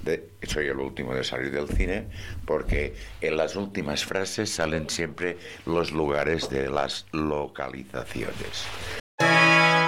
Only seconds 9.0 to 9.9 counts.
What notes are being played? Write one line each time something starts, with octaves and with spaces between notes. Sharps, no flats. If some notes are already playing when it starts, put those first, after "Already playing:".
E3 C#4 E4 B4 D#5 G#5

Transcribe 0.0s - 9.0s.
Soy el último de salir del cine, porque en las últimas frases salen siempre los lugares de las localizaciones.